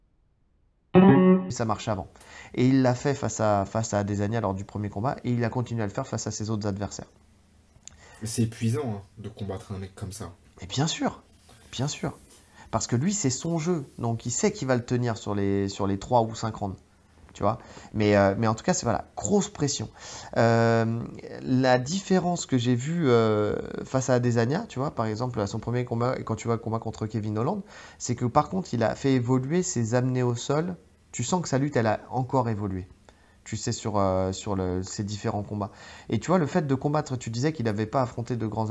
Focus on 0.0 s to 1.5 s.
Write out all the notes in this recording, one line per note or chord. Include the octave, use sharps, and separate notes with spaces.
F#3
G3
C#3
F#3